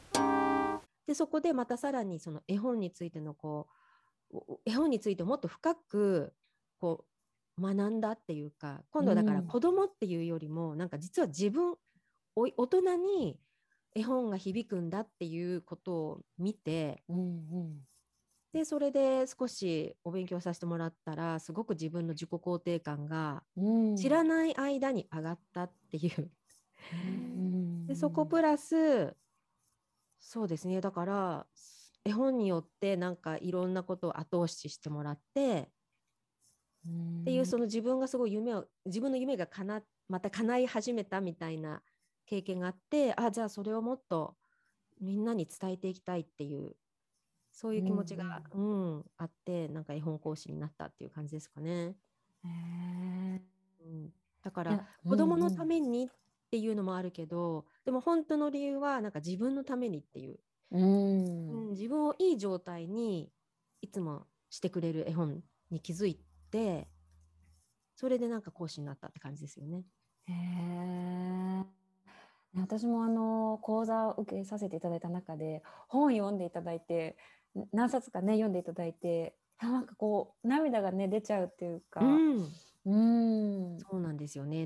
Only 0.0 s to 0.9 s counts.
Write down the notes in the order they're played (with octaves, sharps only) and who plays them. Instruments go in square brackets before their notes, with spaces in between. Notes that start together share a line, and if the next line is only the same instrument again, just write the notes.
[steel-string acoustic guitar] G#2 [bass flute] C#4 [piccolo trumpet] G4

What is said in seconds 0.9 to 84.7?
でそこでまたさらにその絵本についてのこうお絵本についてもっと深くこう学んだっていうか今度はだからうん。子供っていうよりも、なんか実は自分大人に絵本が響くんだっていうことを見てうんうん。でそれで少しお勉強させてもらったらすごく自分の自己肯定感がうん。知らない間に上がったっていう、うん。でそこプラスそうですね。だから絵本によってなんかいろんなことを後押ししてもらって、っていうその自分がすごい夢を自分の夢がかなまた叶い始めたみたいな経験があってあじゃあそれをもっとみんなに伝えていきたいっていうそういう気持ちが、うん。あってなんか絵本講師になったっていう感じですかね。へー。うん、だから子供のためにっていうのもあるけど、でも本当の理由はなんか自分のためにっていう、うんうん自分をいい状態にいつもしてくれる絵本に気づいてそれでなんか講師になったって感じですよね。へえ。私もあの講座を受けさせていただいた中で本読んでいただいてん何冊かね読んでいただいてあなんかこう涙がね出ちゃうっていうか、うん、うん、そうなんですよね。